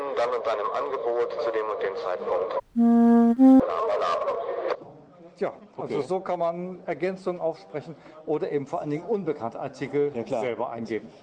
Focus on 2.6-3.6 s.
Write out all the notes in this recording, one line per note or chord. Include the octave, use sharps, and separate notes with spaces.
A#3
C4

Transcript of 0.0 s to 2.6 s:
dann und dann im Angebot zu dem und dem Zeitpunkt.